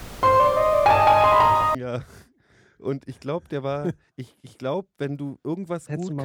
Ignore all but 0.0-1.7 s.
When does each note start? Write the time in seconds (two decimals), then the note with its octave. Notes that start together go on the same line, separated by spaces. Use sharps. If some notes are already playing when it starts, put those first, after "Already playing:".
0.23 C5 C6
0.40 D5
0.57 D#5
0.74 D5
0.86 G#5
0.90 D#5 A5
1.07 G#5
1.24 C6
1.32 B5
1.40 A#5